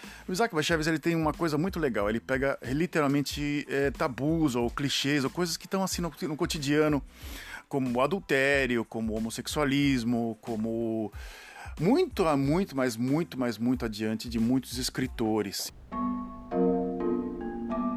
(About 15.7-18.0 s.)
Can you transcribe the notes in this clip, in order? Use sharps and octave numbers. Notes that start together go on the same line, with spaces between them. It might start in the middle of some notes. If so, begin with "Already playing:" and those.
G3 B3 C#6
F#3 C4 F4 A#4 D#5 F5
B3 D4 F4 A4
A#3
G3 B3 E5 D6